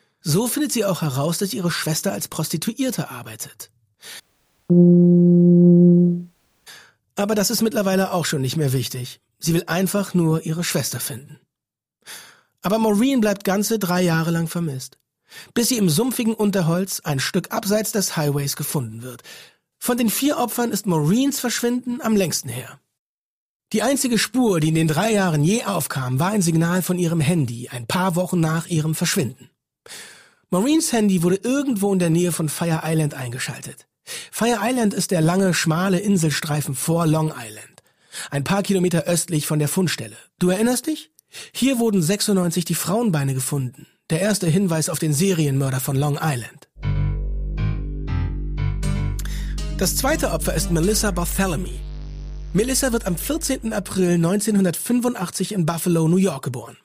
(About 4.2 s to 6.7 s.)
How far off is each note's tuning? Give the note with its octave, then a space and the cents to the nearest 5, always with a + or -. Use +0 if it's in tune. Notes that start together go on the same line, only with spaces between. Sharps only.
F3 +5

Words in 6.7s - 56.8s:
Aber das ist mittlerweile auch schon nicht mehr wichtig. Sie will einfach nur ihre Schwester finden. Aber Maureen bleibt ganze drei Jahre lang vermisst. Bis sie im sumpfigen Unterholz ein Stück abseits des Highways gefunden wird. Von den vier Opfern ist Maureens Verschwinden am längsten her. Die einzige Spur, die in den drei Jahren je aufkam, war ein Signal von ihrem Handy, ein paar Wochen nach ihrem Verschwinden. Maureens Handy wurde irgendwo in der Nähe von Fire Island eingeschaltet. Fire Island ist der lange, schmale Inselstreifen vor Long Island. Ein paar Kilometer östlich von der Fundstelle. Du erinnerst dich? Hier wurden 96 die Frauenbeine gefunden. Der erste Hinweis auf den Serienmörder von Long Island. Das zweite Opfer ist Melissa Bartholomew. Melissa wird am 14. April 1985 in Buffalo, New York geboren.